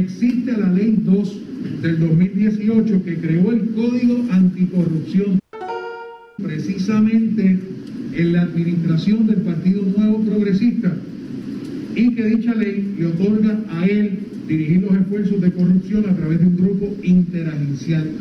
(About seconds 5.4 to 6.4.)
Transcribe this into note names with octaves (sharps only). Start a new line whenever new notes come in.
A4
F#4
A#4